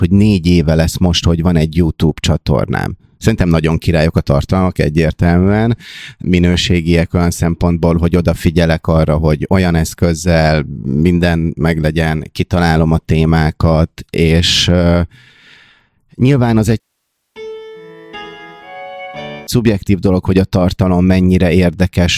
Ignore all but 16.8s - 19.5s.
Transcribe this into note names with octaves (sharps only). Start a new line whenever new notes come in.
A4
E3
G#4 F5
C#5 F#5
D2 D5 G5